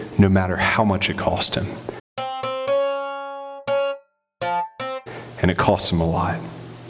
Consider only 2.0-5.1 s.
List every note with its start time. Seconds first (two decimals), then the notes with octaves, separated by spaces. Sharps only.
2.18 C4
2.43 C4
2.67 C#4
3.68 C#4
4.42 F3
4.80 C4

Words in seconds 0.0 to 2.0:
no matter how much it cost him.